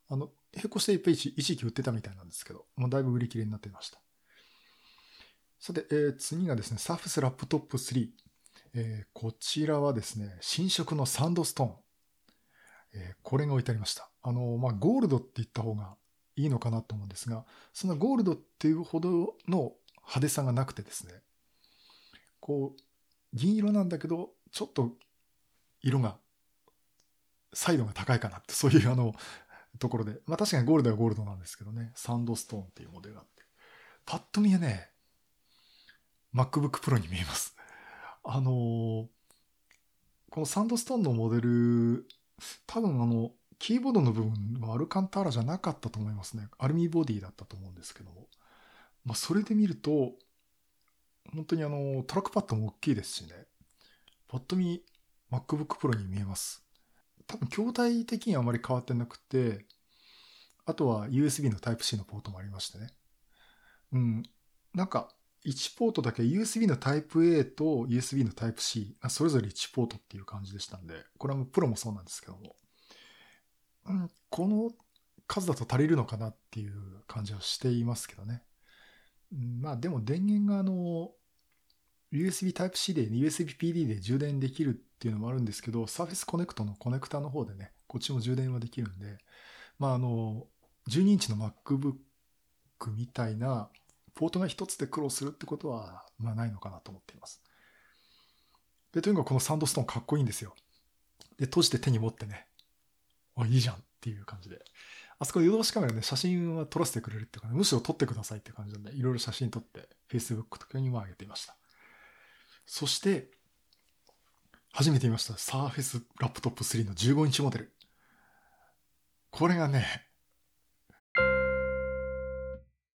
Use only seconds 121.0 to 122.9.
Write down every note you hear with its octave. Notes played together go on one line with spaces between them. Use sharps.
C2 C5 F6 C7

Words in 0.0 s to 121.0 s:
あの、並行して一時期売ってたみたいなんですけど、もうだいぶ売り切れになってました。さて、えー、次がですね、Surface Laptop 3。えー、こちらはですね、新色のサンドストーン。えー、これが置いてありました。あの、まあ、ゴールドって言った方がいいのかなと思うんですが、そのゴールドっていうほどの派手さがなくてですね、こう、銀色なんだけど、ちょっと色が、サイドが高いかなって、そういうあの、ところで。まあ確かにゴールドはゴールドなんですけどね、サンドストーンっていうモデルがあって。パッと見はね、MacBook Pro に見えます。あのー、このサンドストーンのモデル、多分あの、キーボードの部分はアルカンターラじゃなかったと思いますね。アルミボディだったと思うんですけども。まあ、それで見ると、本当にあの、トラックパッドも大きいですしね。パッと見、MacBook Pro に見えます。多分、筐体的にはあまり変わってなくて、あとは USB の Type-C のポートもありましてね。うん。なんか、1ポートだけ USB の Type-A と USB の Type-C、それぞれ1ポートっていう感じでしたんで、これはもうプロもそうなんですけども。うん、この数だと足りるのかなっていう感じはしていますけどね。まあでも電源があの、USB Type-C で USB PD で充電できるっていうのもあるんですけど、Surface Connect のコネクタの方でね、こっちも充電はできるんで、まああの、12インチの MacBook みたいな、ポートが一つで苦労するってことは、まあないのかなと思っています。で、とにかくこのサンドストーンかっこいいんですよ。で、閉じて手に持ってね、あ、いいじゃんっていう感じで。あそこ夜通しカメラで写真は撮らせてくれるっていうか、ね、むしろ撮ってくださいって感じなんで、いろいろ写真撮って、Facebook とかにも上げていました。そして、初めて見ました。Surface Laptop 3の15インチモデル。これがね、